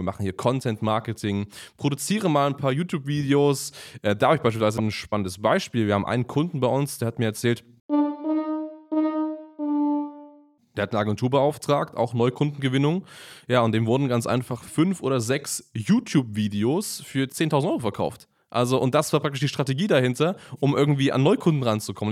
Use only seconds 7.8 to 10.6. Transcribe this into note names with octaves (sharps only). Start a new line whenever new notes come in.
D4
D#4
D#4
D4